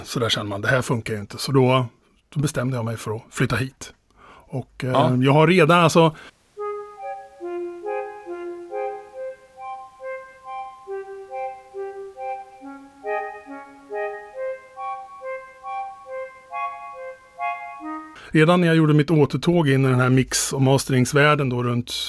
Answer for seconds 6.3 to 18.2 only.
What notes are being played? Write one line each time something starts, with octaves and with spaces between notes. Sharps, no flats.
G#4
C#5 G5
F4
G#4 C5 G5
F4
G#4 C5 G5
C5
G5 C6
C5
G5 C6
G4
C5 G5
G4
C5 G5
C#4
G#4 D#5 G5
C#4
G#4 D#5 G5
C5
G5 C#6
C5
G5 C#6
C5
F5 G#5 C#6
C5
F5 G#5 C#6
D#4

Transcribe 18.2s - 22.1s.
redan när jag gjorde mitt återtåg in i den här mix och masteringsvärlden då runt